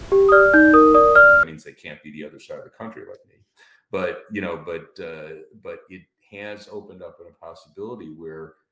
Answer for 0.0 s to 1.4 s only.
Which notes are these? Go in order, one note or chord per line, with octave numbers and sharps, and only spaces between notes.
G4
D#6
D5 F6
D#4 G6
A#4 D#6
D5 D#6
D5 F6